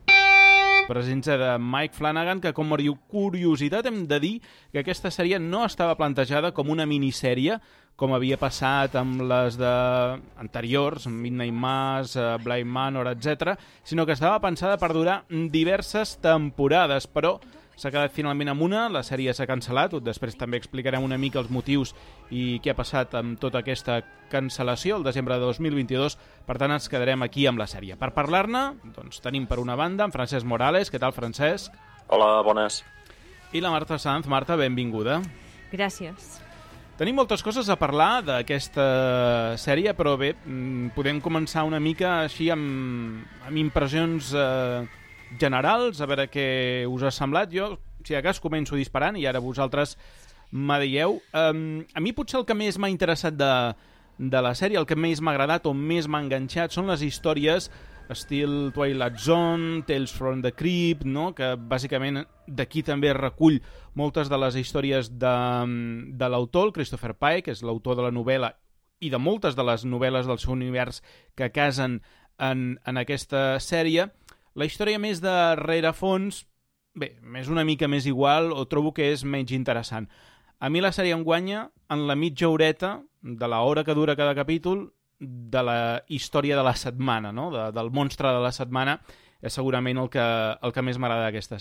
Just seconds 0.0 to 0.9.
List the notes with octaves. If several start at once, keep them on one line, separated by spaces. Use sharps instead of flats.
G4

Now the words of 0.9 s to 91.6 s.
presència de Mike Flanagan, que com a curiositat hem de dir que aquesta sèrie no estava plantejada com una minissèrie, com havia passat amb les de anteriors, Midnight Mass, eh, Blind Manor, etc, sinó que estava pensada per durar diverses temporades, però s'ha quedat finalment amb una, la sèrie s'ha cancel·lat, després també explicarem una mica els motius i què ha passat amb tota aquesta cancel·lació el desembre de 2022, per tant ens quedarem aquí amb la sèrie. Per parlar-ne, doncs tenim per una banda en Francesc Morales, què tal Francesc? Hola, bones. I la Marta Sanz. Marta, benvinguda. Gràcies. Tenim moltes coses a parlar d'aquesta sèrie, però bé, mm, podem començar una mica així amb, amb impressions eh, generals, a veure què us ha semblat. Jo, si de cas, començo disparant i ara vosaltres m'adieu. Um, a mi potser el que més m'ha interessat de, de la sèrie, el que més m'ha agradat o més m'ha enganxat són les històries estil Twilight Zone, Tales from the Crypt, no? que bàsicament d'aquí també recull moltes de les històries de, de l'autor, Christopher Pike, que és l'autor de la novel·la i de moltes de les novel·les del seu univers que casen en, en aquesta sèrie. La història més de rerefons, bé, és una mica més igual o trobo que és menys interessant. A mi la sèrie em guanya en la mitja horeta de la hora que dura cada capítol de la història de la setmana, no? de, del monstre de la setmana, és segurament el que, el que més m'agrada d'aquesta